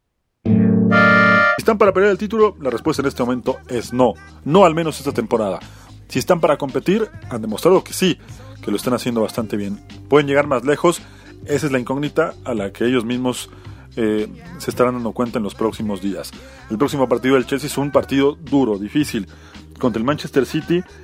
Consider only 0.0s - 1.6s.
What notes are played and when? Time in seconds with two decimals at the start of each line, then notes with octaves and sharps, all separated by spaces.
0.46 F#2 A2
0.91 D5 D#5 F5